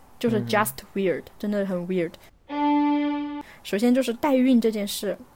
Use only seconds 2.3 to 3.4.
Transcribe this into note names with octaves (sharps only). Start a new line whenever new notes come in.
D4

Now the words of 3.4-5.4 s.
首先就是代孕这件事，